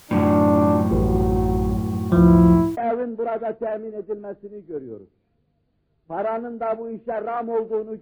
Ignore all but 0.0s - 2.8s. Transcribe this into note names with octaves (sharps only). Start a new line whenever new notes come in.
F#2 A2 D4
A1 F#3
C#2 F3 E4